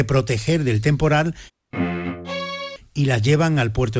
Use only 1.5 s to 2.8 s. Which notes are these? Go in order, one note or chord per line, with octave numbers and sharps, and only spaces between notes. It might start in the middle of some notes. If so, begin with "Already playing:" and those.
F2
C#5